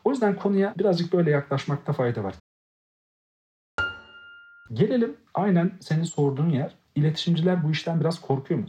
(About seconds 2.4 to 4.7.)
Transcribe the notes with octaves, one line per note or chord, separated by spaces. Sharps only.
F6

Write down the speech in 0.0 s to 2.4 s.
O yüzden konuya birazcık böyle yaklaşmakta fayda var.